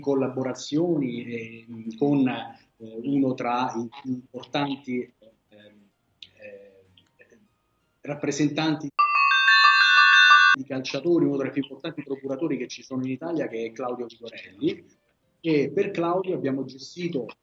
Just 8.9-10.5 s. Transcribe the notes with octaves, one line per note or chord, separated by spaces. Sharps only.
D6
C#6
G6
G6 A6
D6
F#6 G6
D6
F#6 G6
D6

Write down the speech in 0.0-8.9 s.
collaborazioni eh, con eh, uno tra i più importanti ehm, eh, rappresentanti